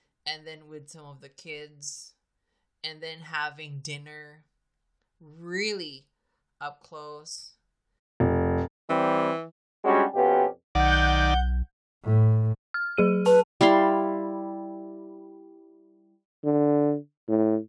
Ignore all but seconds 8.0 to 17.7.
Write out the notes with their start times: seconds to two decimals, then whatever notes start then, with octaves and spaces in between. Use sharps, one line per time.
8.20 F1
8.90 E3 G3 C4
9.84 G3 G#3 C#4 D4 F#4 G4
10.14 F2 B2 B3 C#4 G4
10.75 B1 D#3 D5 F#5 G6
12.04 A2
12.74 F6
12.98 F#3 G#4 D#7
13.26 B4 A5
13.61 G3 E4 F5 C6
16.44 D3
17.28 A2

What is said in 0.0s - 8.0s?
and then with some of the kids and then having dinner really up close.